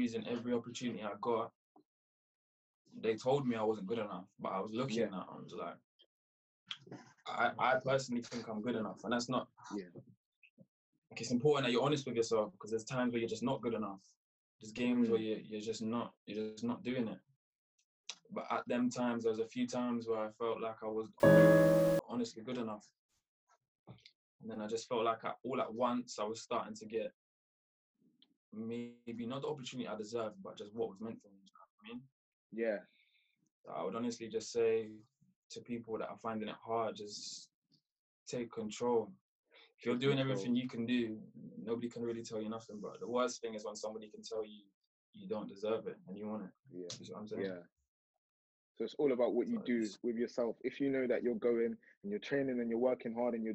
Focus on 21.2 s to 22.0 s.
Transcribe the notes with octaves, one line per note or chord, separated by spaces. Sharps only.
E3 G#3 C4 D#4 C#5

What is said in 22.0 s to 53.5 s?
honestly good enough, and then I just felt like I, all at once I was starting to get maybe not the opportunity I deserved, but just what was meant for me. You know what I mean? Yeah. I would honestly just say to people that are finding it hard, just take control. If you're doing everything you can do, nobody can really tell you nothing. But the worst thing is when somebody can tell you you don't deserve it and you want it. Yeah. You what I'm saying? Yeah. So it's all about what you do with yourself. If you know that you're going and you're training and you're working hard and you're